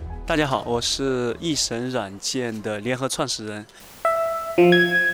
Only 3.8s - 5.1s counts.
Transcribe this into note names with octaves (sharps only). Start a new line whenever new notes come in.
E5
F3
G#6